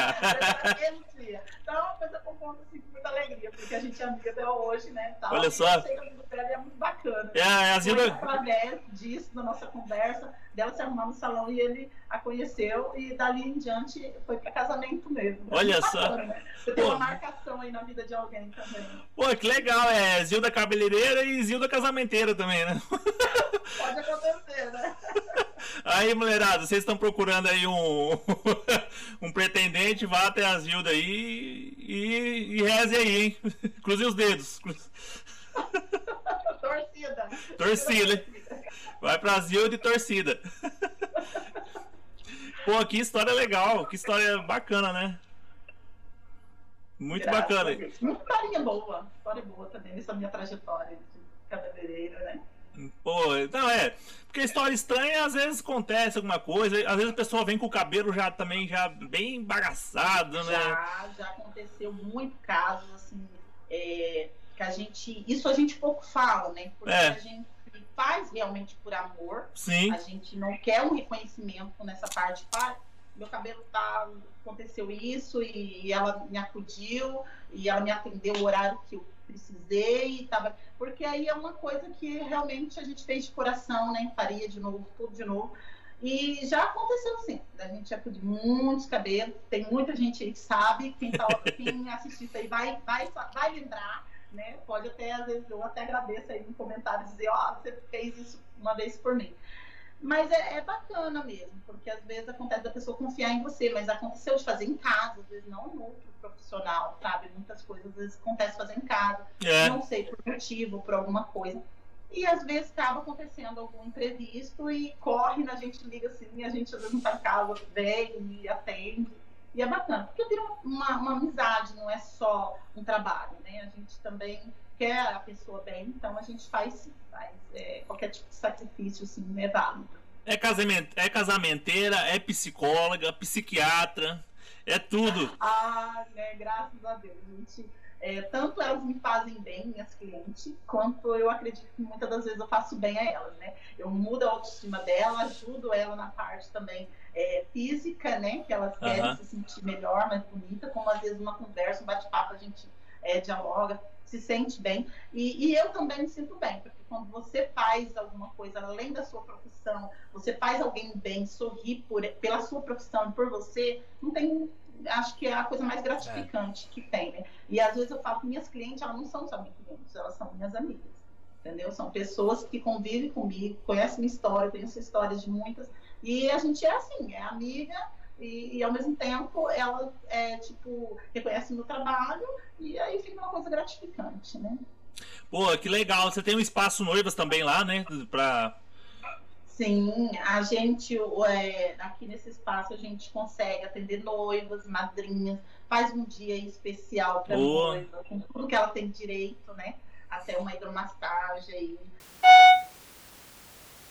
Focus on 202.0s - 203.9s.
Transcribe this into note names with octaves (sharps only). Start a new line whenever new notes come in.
F#5